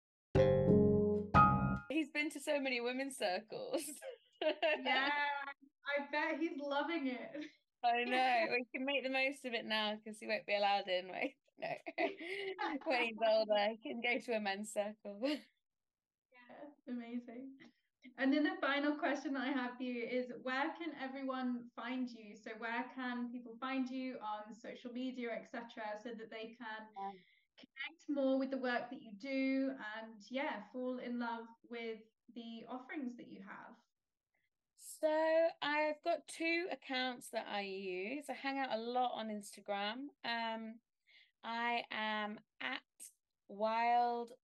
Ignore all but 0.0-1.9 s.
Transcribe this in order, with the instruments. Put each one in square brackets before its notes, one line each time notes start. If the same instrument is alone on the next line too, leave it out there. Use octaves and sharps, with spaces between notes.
[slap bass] F#1 G#2 [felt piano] G4 C5
[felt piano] F#2 G#3
[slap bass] F#1 C2 F#2 [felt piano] G#5 D#6 F6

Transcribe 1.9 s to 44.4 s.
he's been to so many women's circles. yeah, I bet he's loving it. I know. We can make the most of it now because he won't be allowed in. Wait, no. when he's older, he can go to a men's circle. yeah, amazing. And then the final question that I have for you is where can everyone find you? So where can people find you on social media, etc., so that they can yeah. connect more with the work that you do and yeah, fall in love with the offerings that you have? So I've got two accounts that I use. I hang out a lot on Instagram. Um, I am at Wild